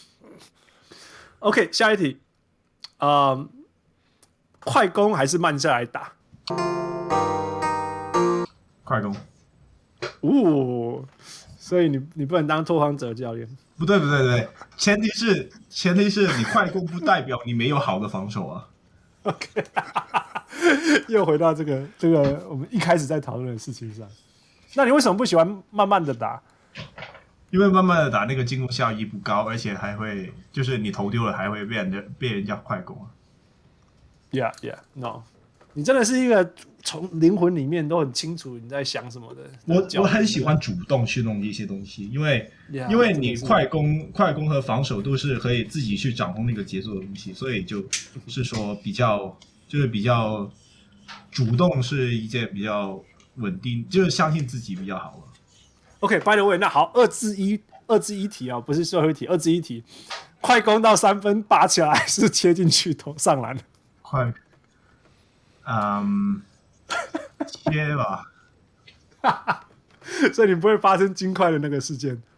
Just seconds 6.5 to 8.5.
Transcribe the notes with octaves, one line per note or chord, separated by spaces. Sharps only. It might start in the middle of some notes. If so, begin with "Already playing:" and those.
Already playing: D2 C3 F3
F4
G2 D#3 G3
D#4
A#2 F3 A#3 D4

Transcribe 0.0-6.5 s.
OK，下一题，呃，快攻还是慢下来打？